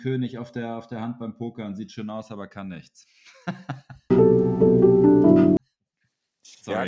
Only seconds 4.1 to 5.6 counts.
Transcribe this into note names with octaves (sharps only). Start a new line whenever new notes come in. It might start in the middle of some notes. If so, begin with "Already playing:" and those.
Already playing: C2 B2 F#3 G4
A4
C2 B2 F#3 A4
G4
D4
G1 G2 D3 F#3 E4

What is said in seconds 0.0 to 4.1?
König auf der, auf der Hand beim Pokern. Sieht schön aus, aber kann nichts.